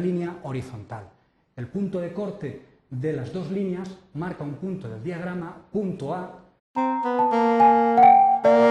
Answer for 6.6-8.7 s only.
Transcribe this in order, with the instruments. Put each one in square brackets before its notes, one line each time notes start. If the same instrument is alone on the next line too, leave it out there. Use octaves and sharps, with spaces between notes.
[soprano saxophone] C4 [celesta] A#5
[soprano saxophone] B3
[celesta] A5
[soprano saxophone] A#3
[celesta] G#5
F#5
G5
[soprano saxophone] A#3 [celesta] D5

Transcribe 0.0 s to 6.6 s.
línea horizontal. El punto de corte de las dos líneas marca un punto del diagrama, punto A,